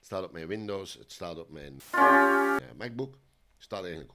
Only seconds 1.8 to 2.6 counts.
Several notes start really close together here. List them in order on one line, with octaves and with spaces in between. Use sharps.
F4 C#4 G4